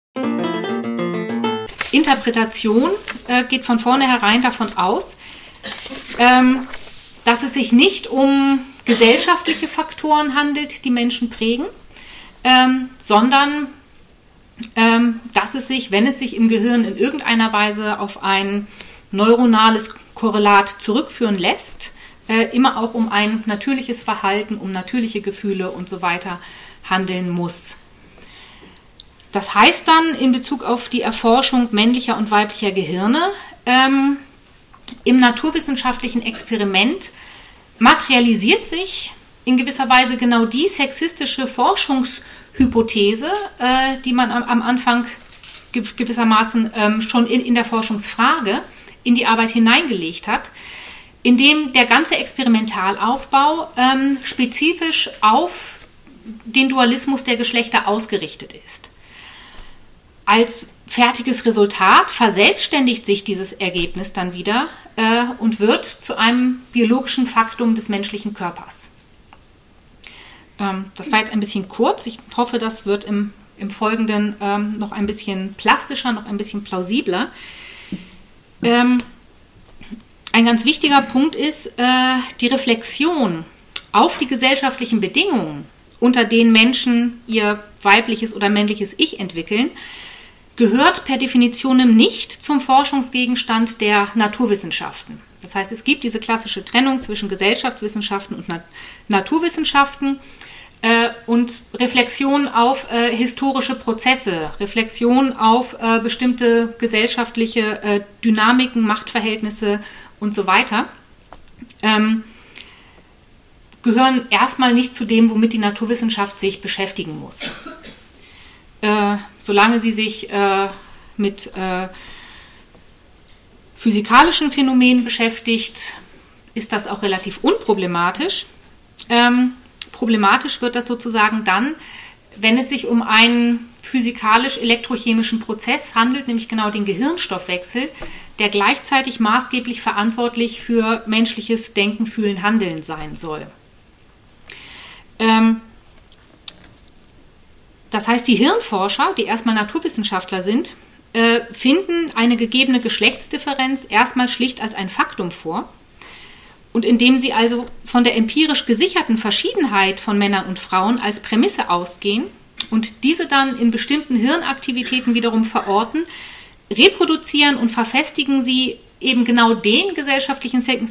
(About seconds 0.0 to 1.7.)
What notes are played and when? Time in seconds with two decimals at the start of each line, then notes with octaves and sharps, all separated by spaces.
0.16 C4
0.23 A#2 D4
0.39 F3
0.44 E4
0.54 A3
0.64 G4
0.69 A#2
0.84 A#2
0.99 F3
1.14 A3
1.29 A#2
1.44 A2 A4